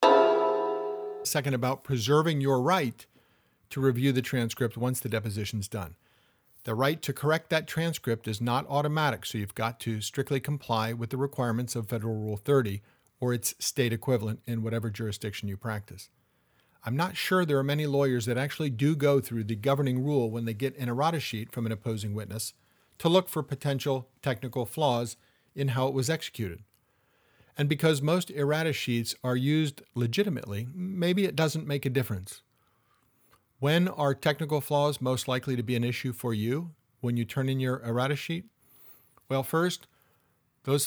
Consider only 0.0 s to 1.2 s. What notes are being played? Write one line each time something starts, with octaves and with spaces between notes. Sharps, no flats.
F3 E4 G4 G#4 F#5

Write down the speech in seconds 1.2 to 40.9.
second about preserving your right to review the transcript once the deposition's done. The right to correct that transcript is not automatic, so you've got to strictly comply with the requirements of Federal Rule 30 or its state equivalent in whatever jurisdiction you practice. I'm not sure there are many lawyers that actually do go through the governing rule when they get an errata sheet from an opposing witness to look for potential technical flaws in how it was executed. And because most errata sheets are used legitimately, maybe it doesn't make a difference. When are technical flaws most likely to be an issue for you when you turn in your errata sheet? Well, first, those